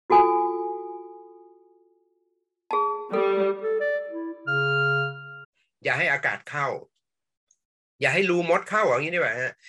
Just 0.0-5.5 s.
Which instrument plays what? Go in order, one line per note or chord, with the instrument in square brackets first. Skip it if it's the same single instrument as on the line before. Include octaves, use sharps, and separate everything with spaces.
[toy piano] F4 F#4 A4 G#5 D#6
G#4 A5
[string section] G3 [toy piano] A4
[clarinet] A4
D5
E4
[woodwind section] C#3 F6